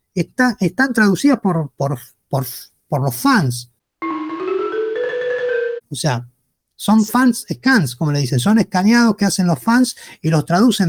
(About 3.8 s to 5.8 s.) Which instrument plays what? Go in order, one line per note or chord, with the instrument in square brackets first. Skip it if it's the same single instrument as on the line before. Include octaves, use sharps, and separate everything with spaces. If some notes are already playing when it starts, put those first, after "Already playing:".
[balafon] E4
D#4
E4
F#4
G4
G#4
A4
B4
C5
B4
B4
C5
B4
A#4